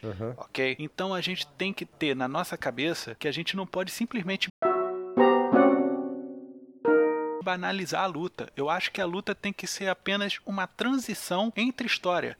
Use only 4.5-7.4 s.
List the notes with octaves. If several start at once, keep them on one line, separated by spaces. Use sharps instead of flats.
F#4 E5
B3 G4 C5 A#5
A3 C4 C#4 F#4 D5 F#5
D#4 A#4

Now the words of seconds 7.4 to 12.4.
banalizar a luta. Eu acho que a luta tem que ser apenas uma transição entre história.